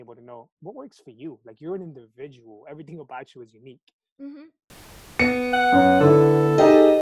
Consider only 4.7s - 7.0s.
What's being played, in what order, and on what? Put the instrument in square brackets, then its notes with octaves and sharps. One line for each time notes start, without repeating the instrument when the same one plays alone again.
[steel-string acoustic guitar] B3 [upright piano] C#7
[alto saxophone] F#5
[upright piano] F#2
[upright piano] D3 E4 [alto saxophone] A4
[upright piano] D#4 G4 G#4 [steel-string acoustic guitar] D#5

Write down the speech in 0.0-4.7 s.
able to know what works for you. Like you're an individual. Everything about you is unique. Mm-hmm.